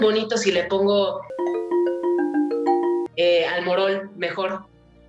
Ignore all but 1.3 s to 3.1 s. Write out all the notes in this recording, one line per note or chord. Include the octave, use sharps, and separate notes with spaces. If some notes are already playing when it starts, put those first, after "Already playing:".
Already playing: C5
F4
F5
A4
F4
C5
F4
D4
D4
A#4
F4 G5
F4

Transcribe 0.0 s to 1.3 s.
bonito si le pongo